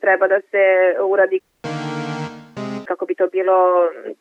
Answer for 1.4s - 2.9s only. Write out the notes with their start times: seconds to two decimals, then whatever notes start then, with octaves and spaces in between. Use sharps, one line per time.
1.64 D3 D#3 A#3
2.57 C3 G#3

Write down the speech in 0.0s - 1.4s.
treba da se uradi